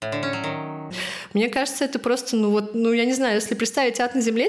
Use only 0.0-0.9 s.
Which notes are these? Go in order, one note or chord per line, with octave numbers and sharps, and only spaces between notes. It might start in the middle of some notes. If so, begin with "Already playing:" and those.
A2
D3
C#4
F#3
D#3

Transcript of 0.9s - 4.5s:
Да. Мне кажется, это просто, ну вот, ну я не знаю, если представить ад на земле,